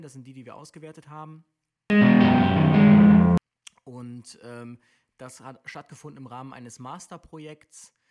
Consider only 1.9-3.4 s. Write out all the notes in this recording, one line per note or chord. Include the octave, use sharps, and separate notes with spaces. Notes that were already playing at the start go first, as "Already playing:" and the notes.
Already playing: G#3
B2
F#2 G4
F#2
D#3
G#3
F2
F2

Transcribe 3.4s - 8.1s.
Und ähm, das hat stattgefunden im Rahmen eines Masterprojekts,